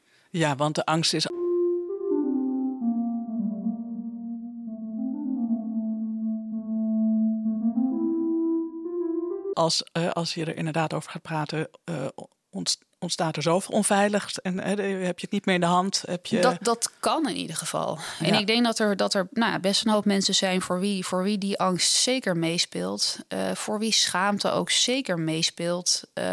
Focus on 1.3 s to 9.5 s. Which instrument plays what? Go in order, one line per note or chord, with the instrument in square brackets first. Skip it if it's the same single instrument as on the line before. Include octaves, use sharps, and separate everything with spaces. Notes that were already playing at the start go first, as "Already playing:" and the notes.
Already playing: [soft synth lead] F4
G4
F4
D4
C4
C4
A#3
A3
G3
A3
A#3
A3
A3
C4
D4
C4
A#3
A3
A3
A3
A#3
C4
E4
F4
E4
F4
G4